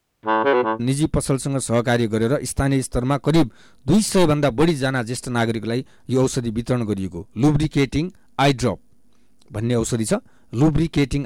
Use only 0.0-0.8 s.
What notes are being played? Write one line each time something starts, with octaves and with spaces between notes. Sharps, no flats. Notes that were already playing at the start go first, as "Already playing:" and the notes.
A2
C#3
B2
A2